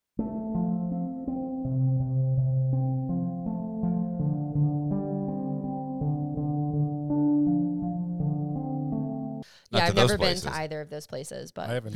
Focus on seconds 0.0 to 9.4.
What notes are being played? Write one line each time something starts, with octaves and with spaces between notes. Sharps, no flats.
A3
F3
C4
C4
C3
C3
C3
C4
F3
A3
F3
D3
D3
G3
C4
C4
D3
D3
D3
D4
F3
F3
D3
C4
A3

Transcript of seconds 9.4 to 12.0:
Not yeah, to I've those never been to either of those places, but I haven't